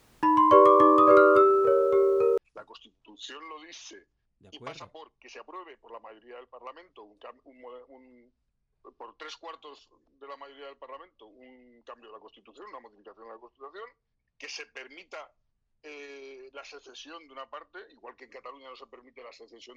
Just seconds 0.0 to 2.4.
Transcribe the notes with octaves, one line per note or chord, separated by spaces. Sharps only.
D#4 B5
C6
G4 B4 D5 C#6
D6
D#4 D6
D#6
G4 B4 D5
F6
G4 E6
A#4 C#5
G4
A#4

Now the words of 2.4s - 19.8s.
La Constitución lo dice De y pasa por que se apruebe por la mayoría del Parlamento un, por tres cuartos de la mayoría del Parlamento un cambio de la Constitución, una modificación de la Constitución, que se permita eh, la secesión de una parte, igual que en Cataluña no se permite la secesión